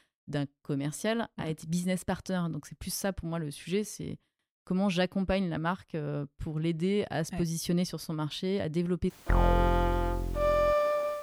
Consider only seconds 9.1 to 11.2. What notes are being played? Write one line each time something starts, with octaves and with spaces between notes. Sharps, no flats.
F1 F3
D5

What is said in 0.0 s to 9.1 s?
d'un commercial à être business partner. Donc c'est plus ça pour moi le sujet, c'est comment j'accompagne la marque euh, pour l'aider à se positionner sur son marché, à développer